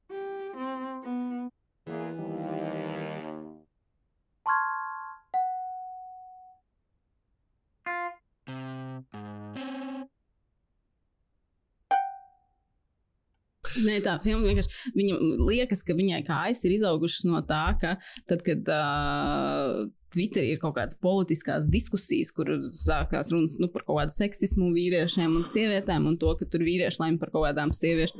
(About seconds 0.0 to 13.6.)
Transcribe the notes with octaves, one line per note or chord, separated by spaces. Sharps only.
G4
C4
B3
E2 E3 A#3 B3 G#4
D#2 D#3 G3
A5 C6 C#6 F6 G#6
F#5
F4
C3
G#2
C4 C#4
F#5 G5